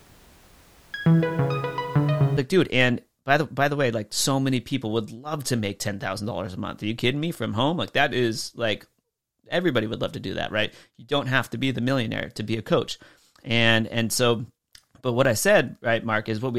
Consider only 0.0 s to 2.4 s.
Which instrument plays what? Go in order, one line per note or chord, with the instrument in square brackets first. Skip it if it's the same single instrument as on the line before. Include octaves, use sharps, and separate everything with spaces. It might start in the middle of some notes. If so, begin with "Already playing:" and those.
[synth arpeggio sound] G#6
E3
B4
C#3
D#6
B4
B5
D3
D#5
C#3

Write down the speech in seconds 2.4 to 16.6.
like, dude, and by the by the way, like so many people would love to make ten thousand dollars a month. Are you kidding me? From home, like that is like everybody would love to do that, right? You don't have to be the millionaire to be a coach. And and so but what I said, right, Mark, is what we